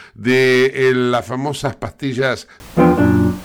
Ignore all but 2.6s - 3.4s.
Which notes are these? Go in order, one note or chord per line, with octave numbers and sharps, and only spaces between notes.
E2 F3 B3 D4 G5 C6
F#2 A#2 D4